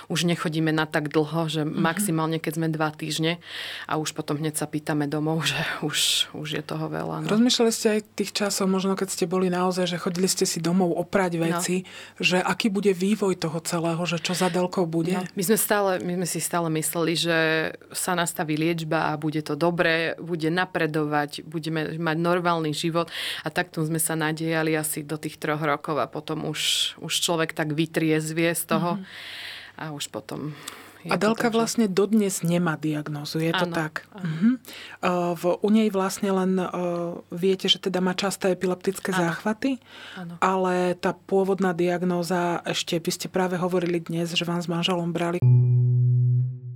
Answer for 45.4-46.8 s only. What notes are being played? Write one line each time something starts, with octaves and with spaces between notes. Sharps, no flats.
B2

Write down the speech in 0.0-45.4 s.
už nechodíme na tak dlho, že mm-hmm. maximálne keď sme dva týždne a už potom hneď sa pýtame domov, že už, už je toho veľa. No. Rozmýšľali ste aj tých časov, možno keď ste boli na naozaj, že chodili ste si domov oprať No. veci, že aký bude vývoj toho celého, že čo za Delkou bude? No, my, sme stále, my sme si stále mysleli, že sa nastaví liečba a bude to dobré, bude napredovať, budeme mať normálny život a takto sme sa nadejali asi do tých troch rokov a potom už, už človek tak vytriezvie z toho mm-hmm. a už potom... to Adelka vlastne dodnes nemá diagnózu, je to Áno, tak? Uh-huh. V, u nej vlastne len uh, viete, že teda má časté epileptické Áno. záchvaty, Áno. ale tá pôvodná diagnóza, ešte vy ste práve hovorili dnes, že vám s manželom brali